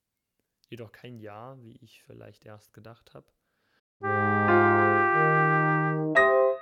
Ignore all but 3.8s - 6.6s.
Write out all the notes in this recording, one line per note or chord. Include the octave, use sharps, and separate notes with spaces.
G#2 G4
F4
D#3
G4 C5 E5 D#6 A#6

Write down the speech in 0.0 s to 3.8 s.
jedoch kein Jahr, wie ich vielleicht erst gedacht habe.